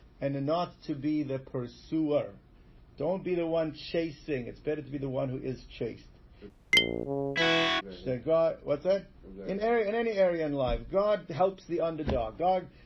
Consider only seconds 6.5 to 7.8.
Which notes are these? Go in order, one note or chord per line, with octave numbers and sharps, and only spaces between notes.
A#1 C7 G7
C#3
E3 E4 F#4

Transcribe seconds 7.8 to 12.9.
God, what's that? In area, in any area in life, God helps the underdog. God,